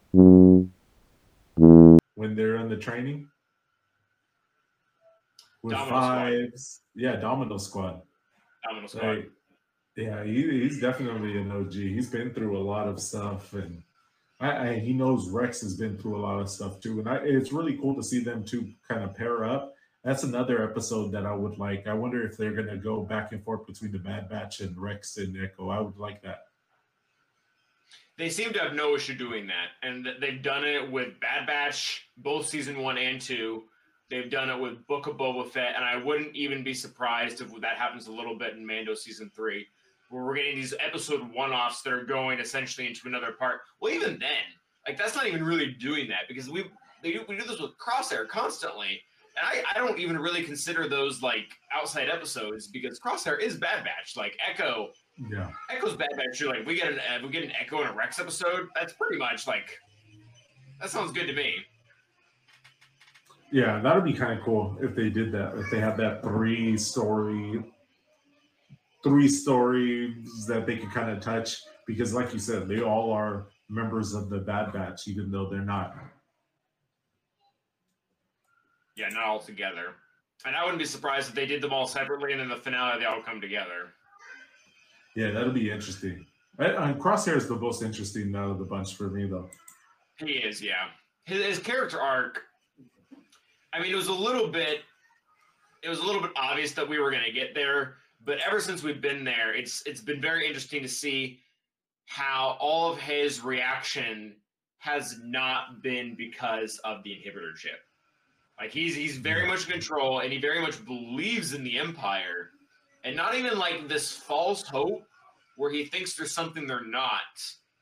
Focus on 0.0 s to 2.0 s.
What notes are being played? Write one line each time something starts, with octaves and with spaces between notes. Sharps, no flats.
F#2
E2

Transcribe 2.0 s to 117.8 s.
when they're in the training with Domino Squad. fives. Yeah, Domino Squad. Domino Squad. Like, yeah, he, he's definitely an OG. He's been through a lot of stuff, and I, I, he knows Rex has been through a lot of stuff too. And I, it's really cool to see them two kind of pair up. That's another episode that I would like. I wonder if they're gonna go back and forth between the Bad Batch and Rex and Echo. I would like that. They seem to have no issue doing that, and they've done it with Bad Batch, both season one and two. They've done it with Book of Boba Fett, and I wouldn't even be surprised if that happens a little bit in Mando season three, where we're getting these episode one-offs that are going essentially into another part. Well, even then, like that's not even really doing that because we they do we do this with Crosshair constantly, and I, I don't even really consider those like outside episodes because Crosshair is Bad Batch. Like Echo, Yeah. Echo's Bad Batch. You're like we get an uh, we get an Echo and a Rex episode. That's pretty much like that sounds good to me. Yeah, that would be kind of cool if they did that. If they had that three story, three stories that they could kind of touch, because like you said, they all are members of the Bad Batch, even though they're not. Yeah, not all together. And I wouldn't be surprised if they did them all separately, and in the finale they all come together. Yeah, that'll be interesting. And- and uh, Crosshair is the most interesting out of the bunch for me, though. He is, yeah. His, his character arc. I mean, it was a little bit. It was a little bit obvious that we were going to get there, but ever since we've been there, it's it's been very interesting to see how all of his reaction has not been because of the inhibitor chip. Like he's he's very much in control and he very much believes in the empire. And not even like this false hope where he thinks there's something they're not.